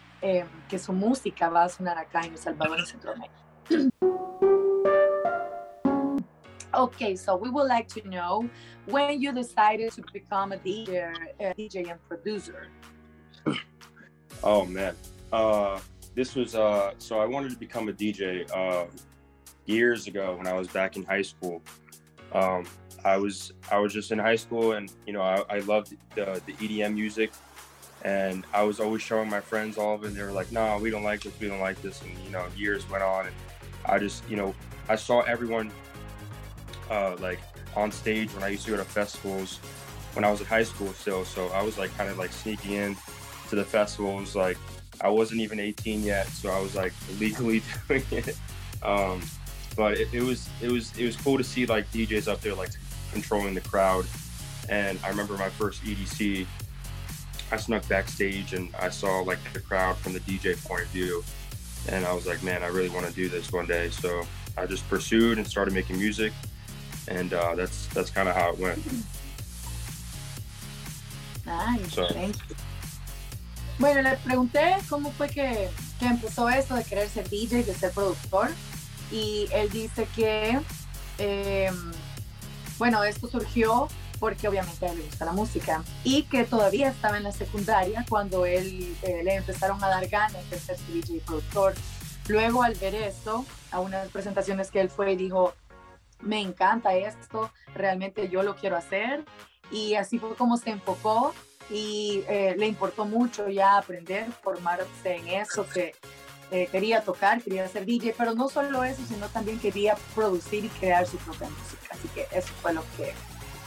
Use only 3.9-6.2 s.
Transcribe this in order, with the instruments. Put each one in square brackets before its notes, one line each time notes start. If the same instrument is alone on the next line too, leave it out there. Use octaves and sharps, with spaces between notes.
[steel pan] F#4
G4
D5
F5
C#4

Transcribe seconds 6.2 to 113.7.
Okay, so we would like to know when you decided to become a DJ, a DJ and producer. Oh man, uh, this was uh, so I wanted to become a DJ uh, years ago when I was back in high school. Um, I was I was just in high school, and you know I, I loved the, the EDM music, and I was always showing my friends all of it. And they were like, "No, we don't like this. We don't like this." And you know, years went on, and I just you know I saw everyone uh, like on stage when I used to go to festivals when I was in high school still. So I was like kind of like sneaking in to the festivals. Like I wasn't even 18 yet, so I was like legally doing it. Um, but it, it, was it was it was cool to see like DJs up there like controlling the crowd. And I remember my first EDC. I snuck backstage and I saw like the crowd from the DJ point of view, and I was like, man, I really want to do this one day. So I just pursued and started making music and uh, that's that's kind of how it went. Nice, so. Bueno, le pregunté cómo fue que, que, empezó esto de querer ser DJ, de ser productor, y él dice que, eh, bueno, esto surgió porque obviamente a él le gusta la música y que todavía estaba en la secundaria cuando él eh, le empezaron a dar ganas de ser DJ y productor. Luego al ver esto, a unas presentaciones que él fue y dijo, me encanta esto, realmente yo lo quiero hacer. Y así fue como se enfocó y eh, le importó mucho ya aprender, formarse en eso, que eh, quería tocar, quería ser DJ, pero no solo eso, sino también quería producir y crear su propia música. Así que eso fue lo que,